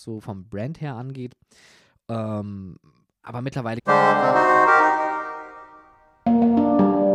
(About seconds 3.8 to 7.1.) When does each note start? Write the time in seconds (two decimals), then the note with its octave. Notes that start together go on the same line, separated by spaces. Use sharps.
3.88 D3 G3 G#3 G4 C5
4.21 C3 C4
4.34 D#4 F#4 C5
4.67 G4 A#4
4.80 D#4
6.27 A#3
6.42 A#3
6.57 D4
6.79 G3